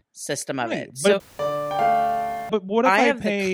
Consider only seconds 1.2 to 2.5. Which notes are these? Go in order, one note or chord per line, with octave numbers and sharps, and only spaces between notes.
D3 D5
G5
A3 F5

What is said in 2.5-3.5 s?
but, but what if I I, have pay